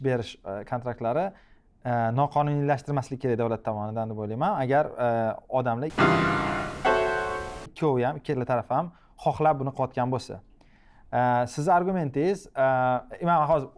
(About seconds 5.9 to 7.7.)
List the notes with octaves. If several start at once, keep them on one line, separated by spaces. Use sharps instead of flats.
G#1 G2 C#3 E3 F4 F5
F#4 A4 C5 C#5 E5 F#5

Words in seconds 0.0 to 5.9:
berish kontraktlari noqonuniylashtirmaslik kerak davlat tomonidan deb o'ylayman. Agar odamlar